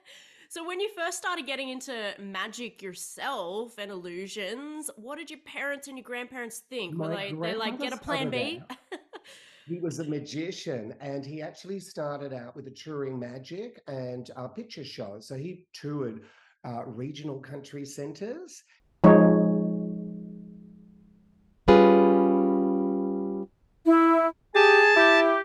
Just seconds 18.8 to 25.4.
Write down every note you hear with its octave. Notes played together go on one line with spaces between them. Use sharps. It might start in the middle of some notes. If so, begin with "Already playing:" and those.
F3 G#3 D#4 C#5
G3 C#4 F4 G#4 B4
E4
G4 G#4 G#5 A5
E4 G4